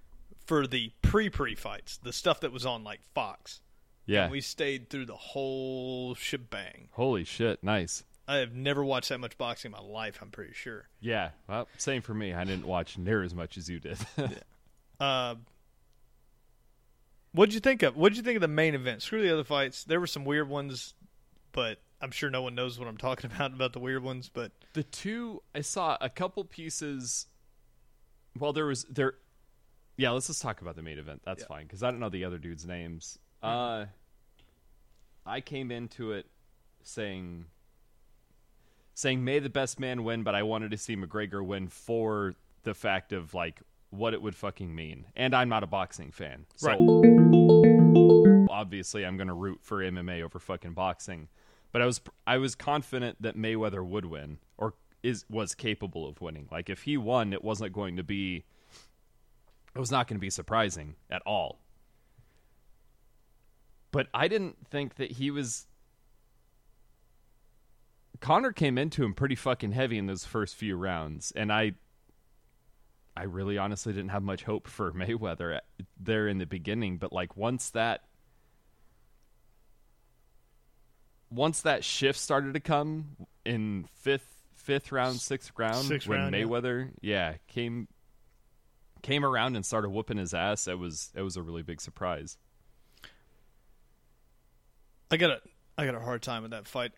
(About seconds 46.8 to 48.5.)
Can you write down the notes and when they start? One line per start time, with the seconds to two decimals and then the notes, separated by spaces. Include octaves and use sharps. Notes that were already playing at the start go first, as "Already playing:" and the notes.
Already playing: E3 A#3 F4
46.88 A4
47.03 A#3
47.18 E3
47.33 F4
47.49 A4
47.64 A#3
47.79 E3
47.95 F4
48.09 A4
48.25 G3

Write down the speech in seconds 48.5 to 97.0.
obviously I'm going to root for MMA over fucking boxing. But I was I was confident that Mayweather would win or is was capable of winning. Like if he won, it wasn't going to be it was not going to be surprising at all. But I didn't think that he was Conor came into him pretty fucking heavy in those first few rounds, and I, I really honestly didn't have much hope for Mayweather at- there in the beginning. But like once that, once that shift started to come in fifth, fifth round, sixth round, Sixth when round, yeah. Mayweather, yeah. came came around and started whooping his ass, it was it was a really big surprise. I got a I got a hard time with that fight.